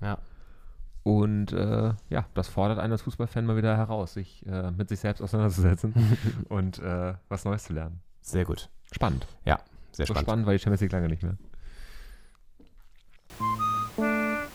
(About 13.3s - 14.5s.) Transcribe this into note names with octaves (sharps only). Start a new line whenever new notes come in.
A2 C6
D#6
A3 D4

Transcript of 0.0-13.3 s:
Ja. Und äh, ja, das fordert einen als Fußballfan mal wieder heraus, sich äh, mit sich selbst auseinanderzusetzen und äh, was Neues zu lernen. Sehr gut. Spannend. Ja, sehr So spannend. spannend war die Champions League lange nicht mehr.